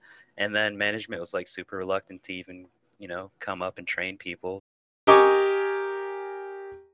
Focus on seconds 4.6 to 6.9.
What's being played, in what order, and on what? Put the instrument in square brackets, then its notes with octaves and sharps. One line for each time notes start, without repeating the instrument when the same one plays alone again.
[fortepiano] G4 A#4 D#5 G#5 C#6 D6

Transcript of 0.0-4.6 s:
and then management was like super reluctant to even, you know, come up and train people.